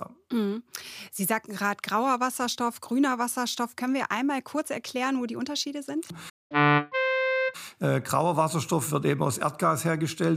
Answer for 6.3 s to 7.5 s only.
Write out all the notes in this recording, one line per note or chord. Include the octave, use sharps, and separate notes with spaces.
D3
C5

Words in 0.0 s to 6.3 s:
haben. Mhm. Sie sagten gerade grauer Wasserstoff, grüner Wasserstoff. Können wir einmal kurz erklären, wo die Unterschiede sind?